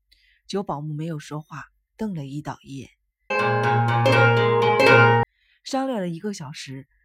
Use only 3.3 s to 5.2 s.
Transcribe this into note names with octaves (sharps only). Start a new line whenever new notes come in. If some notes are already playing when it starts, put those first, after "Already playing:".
Already playing: G#3 C5
A#2
A#2
A#2
C5
A#2 A#4
G#3
G#3
C5
A#2 A#4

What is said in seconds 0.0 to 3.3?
九保木没有说话，瞪了伊岛一眼。